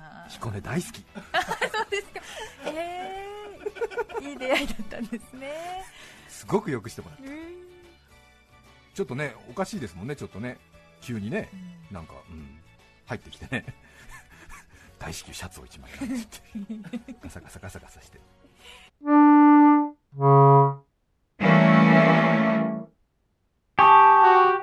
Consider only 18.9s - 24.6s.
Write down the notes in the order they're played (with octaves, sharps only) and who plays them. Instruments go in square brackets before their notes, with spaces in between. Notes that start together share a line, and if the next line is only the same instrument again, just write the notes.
[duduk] D4
C#3
[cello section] E3 G3 A3 A#3 C#4
[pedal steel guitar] G4 [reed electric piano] G#5 C#6 D#6 [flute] A5
[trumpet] F#4